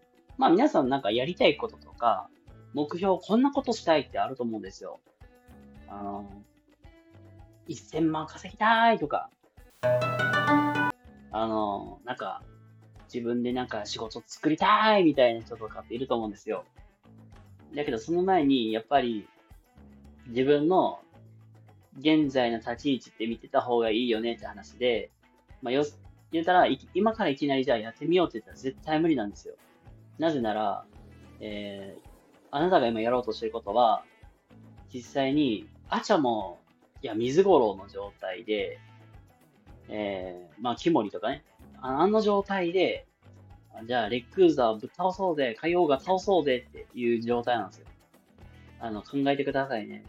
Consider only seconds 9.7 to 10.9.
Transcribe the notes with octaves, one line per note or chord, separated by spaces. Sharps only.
B2
E5
F#5
D5
D4
B4